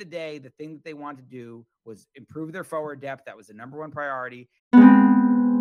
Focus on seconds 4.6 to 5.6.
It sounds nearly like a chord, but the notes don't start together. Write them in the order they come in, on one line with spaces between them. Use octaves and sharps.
B3 G#3 C4